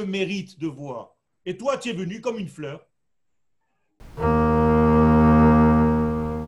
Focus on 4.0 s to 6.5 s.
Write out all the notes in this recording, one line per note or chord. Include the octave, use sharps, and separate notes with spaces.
D#2 A#3